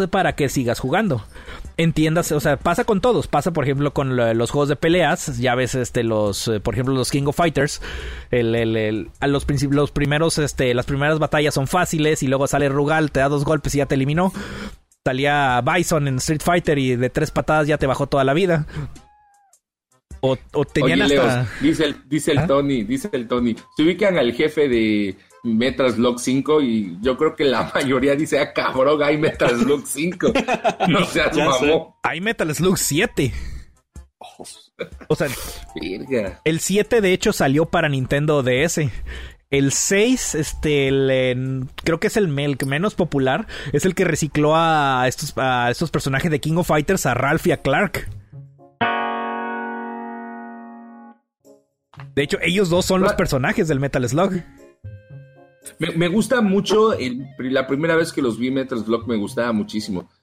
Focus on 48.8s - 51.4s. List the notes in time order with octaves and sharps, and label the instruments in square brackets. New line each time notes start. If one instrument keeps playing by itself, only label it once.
[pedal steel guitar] A#3 C#4 F#4 G#4 D5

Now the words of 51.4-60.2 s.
De hecho, ellos dos son los personajes del Metal Slug. Me, gusta mucho, la primera vez que los vi Metal Slug me gustaba muchísimo.